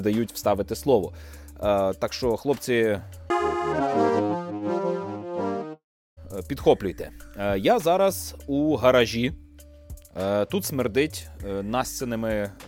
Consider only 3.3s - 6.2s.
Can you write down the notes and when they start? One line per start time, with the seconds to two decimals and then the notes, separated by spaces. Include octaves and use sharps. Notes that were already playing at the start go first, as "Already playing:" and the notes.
Already playing: F4 G#4
3.39 D#2
3.58 D#2
3.72 D#4
3.75 C#3 C#4
3.86 C4
3.93 G#2 G3 A#3
4.11 G#2
4.29 F3
4.47 G#2
4.65 F3 G3
4.82 F3
5.01 G#2
5.19 F3
5.36 G2 G3 A#3
5.55 D#3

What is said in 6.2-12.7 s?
підхоплюйте. Я зараз у гаражі. Тут смердить насценими